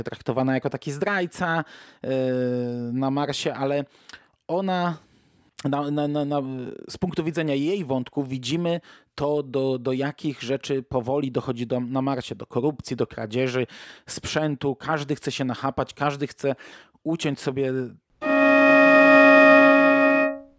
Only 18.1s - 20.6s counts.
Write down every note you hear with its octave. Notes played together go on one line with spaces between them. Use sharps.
C#4 D#5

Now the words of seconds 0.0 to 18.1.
traktowana jako taki zdrajca e, na Marsie, ale ona na, na, na, z punktu widzenia jej wątku widzimy to, do, do jakich rzeczy powoli dochodzi do, na Marsie, do korupcji, do kradzieży sprzętu. Każdy chce się nachapać, każdy chce uciąć sobie